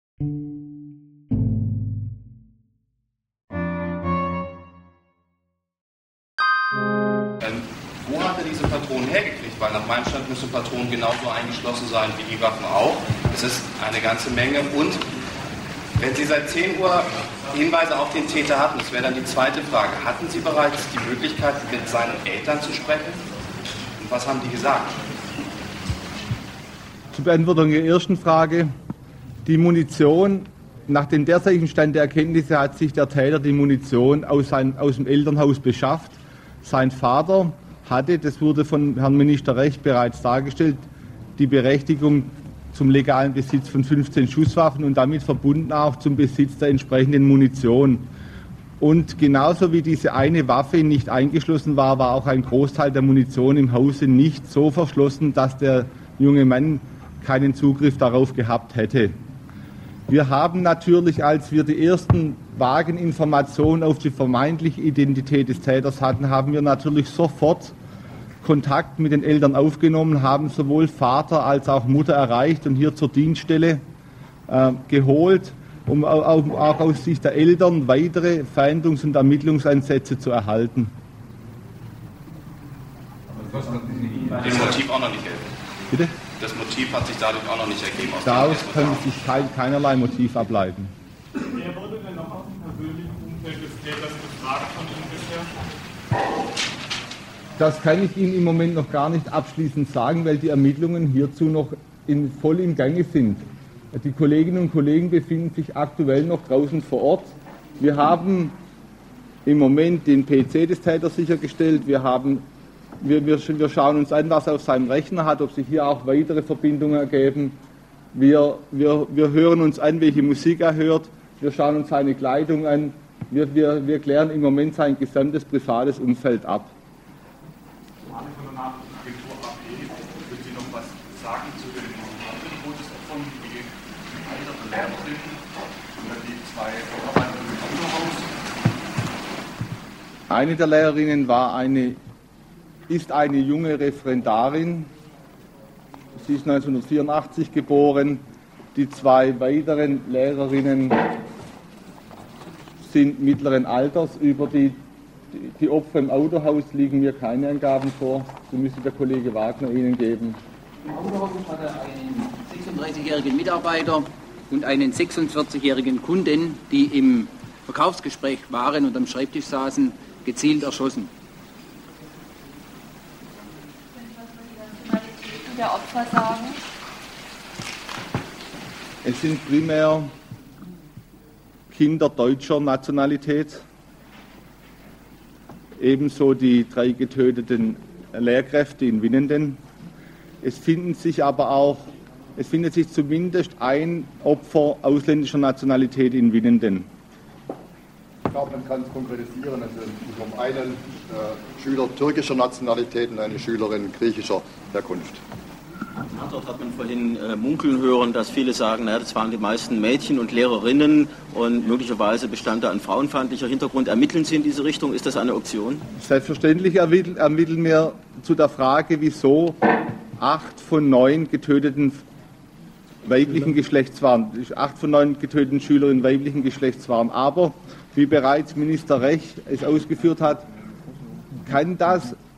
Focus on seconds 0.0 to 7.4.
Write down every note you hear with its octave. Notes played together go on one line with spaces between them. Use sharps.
D3
G#1 B2 A3 C4
F2 D4
F2 C#5
C6 D#6 G6
C3 G#3